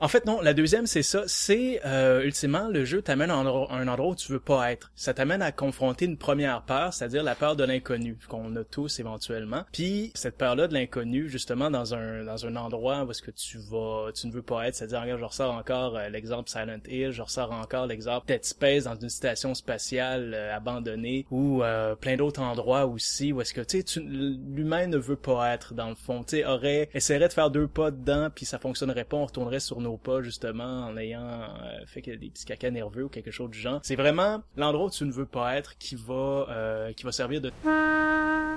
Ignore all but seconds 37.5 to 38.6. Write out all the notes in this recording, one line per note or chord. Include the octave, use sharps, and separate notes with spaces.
D#4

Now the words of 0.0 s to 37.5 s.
En fait non, la deuxième c'est ça, c'est euh, ultimement le jeu t'amène à un endroit où tu veux pas être. Ça t'amène à confronter une première peur, c'est-à-dire la peur de l'inconnu qu'on a tous éventuellement. Puis cette peur-là de l'inconnu, justement dans un dans un endroit où est-ce que tu vas, tu ne veux pas être, c'est-à-dire regarde, je ressors encore euh, l'exemple Silent Hill, je ressors encore l'exemple Dead Space dans une station spatiale euh, abandonnée ou euh, plein d'autres endroits aussi où est-ce que tu sais l'humain ne veut pas être dans le fond, tu sais aurait essaierait de faire deux pas dedans puis ça fonctionnerait pas, on retournerait sur nos pas justement en ayant fait que des petits caca nerveux ou quelque chose du genre. C'est vraiment l'endroit où tu ne veux pas être qui va qui va servir de